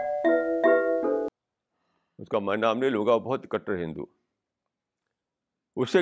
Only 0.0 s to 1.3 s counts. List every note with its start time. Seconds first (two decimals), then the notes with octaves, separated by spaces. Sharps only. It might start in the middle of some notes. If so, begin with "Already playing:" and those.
Already playing: D5 F#5
0.24 E4 B4 E5
0.64 E4 G4 B4 E5
1.03 D4 A4 C5